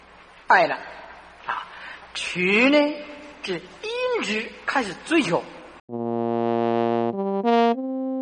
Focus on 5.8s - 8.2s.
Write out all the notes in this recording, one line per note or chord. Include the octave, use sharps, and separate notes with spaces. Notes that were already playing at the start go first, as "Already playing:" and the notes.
A#2
G3
A#3
C4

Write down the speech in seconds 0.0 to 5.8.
爱了，啊，取呢，是因之开始追求，